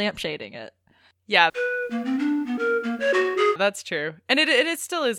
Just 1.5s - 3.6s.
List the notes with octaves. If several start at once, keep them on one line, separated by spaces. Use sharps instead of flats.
B4
A#3
C4
D4
B3
A#4
A#3
C#5
F#4
G#4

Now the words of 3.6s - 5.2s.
that's true. And it, it, it still is